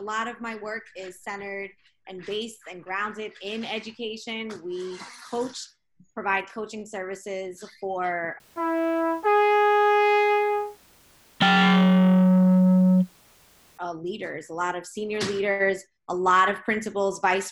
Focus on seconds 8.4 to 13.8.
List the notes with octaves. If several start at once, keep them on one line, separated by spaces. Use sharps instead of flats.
E4
G#4
F#3 G5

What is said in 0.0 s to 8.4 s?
lot of my work is centered and based and grounded in education. We coach, provide coaching services for